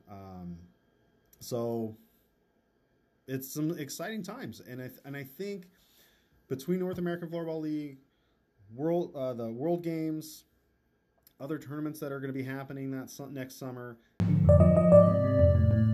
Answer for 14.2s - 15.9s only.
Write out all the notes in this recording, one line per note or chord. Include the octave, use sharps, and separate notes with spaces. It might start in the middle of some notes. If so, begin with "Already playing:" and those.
Already playing: G#2 F3
D3
F2 D5
F3 D#5
F3 D#5
G#2 D5
C3
C3
F2
A2
A2